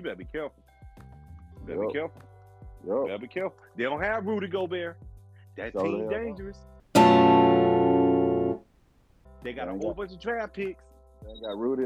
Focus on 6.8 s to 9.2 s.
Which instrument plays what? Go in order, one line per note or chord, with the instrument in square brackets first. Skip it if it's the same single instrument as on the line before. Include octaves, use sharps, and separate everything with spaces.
[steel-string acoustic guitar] F#2 B2 A3 C#4 F4 A5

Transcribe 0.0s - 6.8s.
better be careful. You better Yup. be careful. You better be careful. They don't have Rudy Gobert. That So team they are. dangerous.